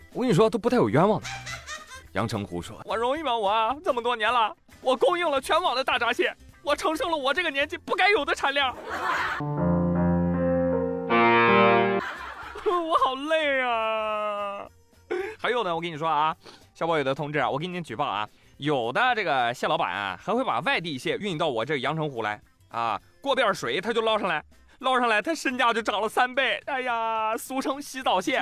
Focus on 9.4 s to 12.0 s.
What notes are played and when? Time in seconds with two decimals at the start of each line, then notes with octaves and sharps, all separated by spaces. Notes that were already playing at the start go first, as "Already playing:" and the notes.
Already playing: D3
9.57 F2
9.95 F2
10.34 C4
10.72 A#4
11.10 A#2 A#4
11.48 G3